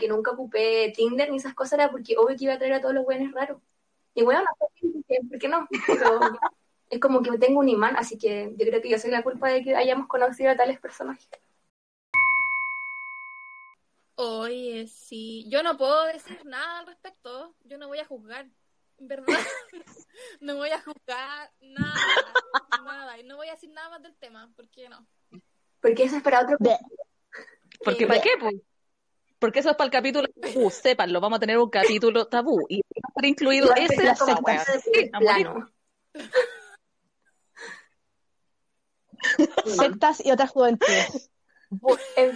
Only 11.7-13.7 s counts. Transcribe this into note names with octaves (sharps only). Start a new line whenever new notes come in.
C6 C#7